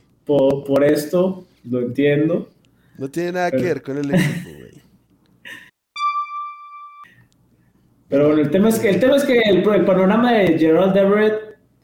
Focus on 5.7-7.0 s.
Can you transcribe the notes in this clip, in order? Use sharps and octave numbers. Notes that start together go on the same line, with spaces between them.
D6